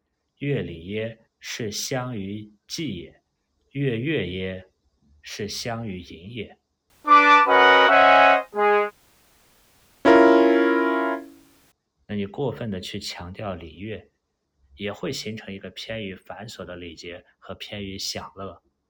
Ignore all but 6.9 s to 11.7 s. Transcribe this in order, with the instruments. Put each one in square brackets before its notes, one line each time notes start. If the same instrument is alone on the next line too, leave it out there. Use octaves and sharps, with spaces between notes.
[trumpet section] D4 B4 A5 D6
C#4 F#4 A#4 B4 D#5 F#5
C#4 C5 D#5 E5 F#5 G#5
G#3 G#4
[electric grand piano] C#4 E4 F4 A#4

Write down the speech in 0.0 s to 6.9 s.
乐礼耶是相于祭也，乐乐耶。是相于淫也，